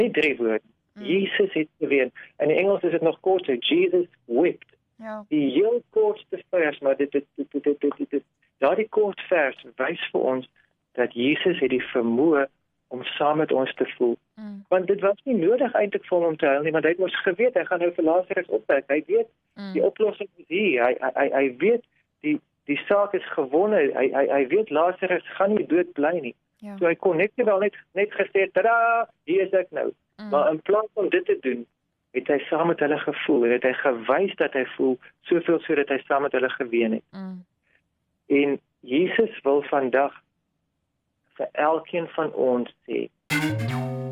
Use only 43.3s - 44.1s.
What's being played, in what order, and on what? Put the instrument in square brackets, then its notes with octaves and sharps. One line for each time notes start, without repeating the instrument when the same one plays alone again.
[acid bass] D#3 [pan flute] D4
[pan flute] D#4
[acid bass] A2
[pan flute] A#3
[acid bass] C3 [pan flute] B3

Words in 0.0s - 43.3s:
Net drie woorde. Mm. Jesus het geween. In Engels is dit nog korter. Jesus wept. Ja. Die heel kortste vers, maar dit dit dit dit dit, dit, dit, dit daardie kort vers wys vir ons dat Jesus het die vermoë om saam met ons te voel. Mm. Want dit was nie nodig eintlik vir hom om te huil nie, want hy het mos geweet hy gaan nou vir Lazarus opwek. Hy weet mm. die oplossing is hier. Hy hy hy, hy weet die die saak is gewonne. Hy hy hy weet Lazarus gaan nie dood bly nie. Ja. So hy kon net wel net net gesê, "Tada, hier is ek nou." Mm. Maar in plaas van dit te doen, het hy saam met hulle gevoel. Hy het hy gewys dat hy voel soveel sodat hy saam met hulle geween het. Mm. En Jesus wil vandag vir elkeen van ons sê